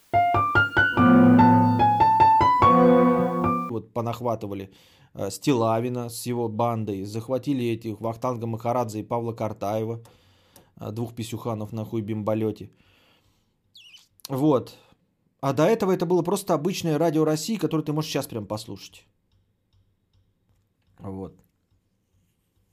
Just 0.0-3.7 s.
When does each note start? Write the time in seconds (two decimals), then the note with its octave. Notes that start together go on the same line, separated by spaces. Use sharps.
0.14 F5
0.34 D6
0.55 F6
0.77 F#6
0.97 A2 F3 B3 D6
1.39 A5
1.79 G#5
2.00 A5
2.20 A5
2.41 B5
2.62 F3 B3 C#6
3.44 D6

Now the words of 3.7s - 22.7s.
вот понахватывали Э, Стилавина с его бандой, захватили этих Вахтанга Махарадзе и Павла Картаева, э, двух писюханов на хуй бимболете. Вот. А до этого это было просто обычное радио России, которое ты можешь сейчас прям послушать. Вот.